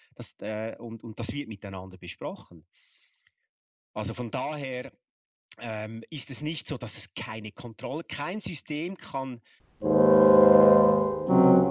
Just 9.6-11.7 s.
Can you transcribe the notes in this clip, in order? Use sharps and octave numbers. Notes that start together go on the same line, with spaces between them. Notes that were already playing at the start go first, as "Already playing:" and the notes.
D#2 G#2 G#3 B4 C5
C#2 C3 F#3 C4 C#4